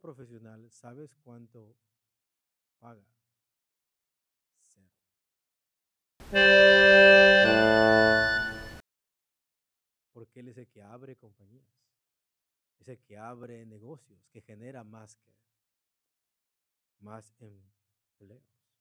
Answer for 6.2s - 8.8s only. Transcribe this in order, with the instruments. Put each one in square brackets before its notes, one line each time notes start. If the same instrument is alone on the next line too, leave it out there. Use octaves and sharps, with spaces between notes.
[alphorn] G3 [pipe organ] C5 D5
[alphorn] A2 [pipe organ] F#6 A6